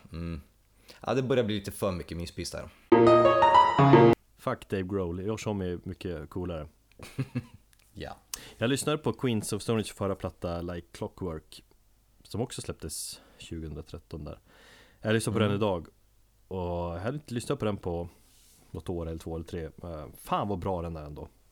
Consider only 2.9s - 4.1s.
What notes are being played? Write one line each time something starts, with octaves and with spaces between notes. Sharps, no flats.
A#2
D#5
C#5
A#5
B5
C#3
A#2